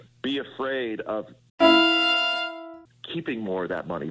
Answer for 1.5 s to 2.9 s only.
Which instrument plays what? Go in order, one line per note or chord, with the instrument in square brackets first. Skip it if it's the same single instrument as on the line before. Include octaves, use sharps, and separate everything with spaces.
[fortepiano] E4 [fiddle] F5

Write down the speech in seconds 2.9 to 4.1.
keeping more of that money.